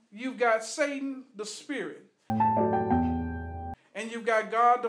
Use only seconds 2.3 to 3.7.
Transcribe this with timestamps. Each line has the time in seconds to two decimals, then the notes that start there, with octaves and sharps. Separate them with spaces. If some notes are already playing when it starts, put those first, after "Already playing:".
Already playing: A2 G5
2.40 A5
2.56 F#3 A3 D5
2.73 G5
2.90 E2 G5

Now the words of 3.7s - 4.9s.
and you've got God the